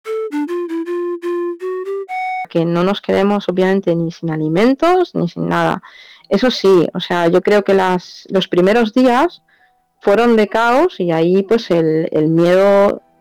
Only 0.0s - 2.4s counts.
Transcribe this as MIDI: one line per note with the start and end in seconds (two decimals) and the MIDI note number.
0.06 0.26 69
0.32 0.43 62
0.48 0.65 65
0.69 0.82 64
0.86 1.14 65
1.22 1.50 65
1.61 1.83 66
1.85 2.02 67
2.08 2.42 78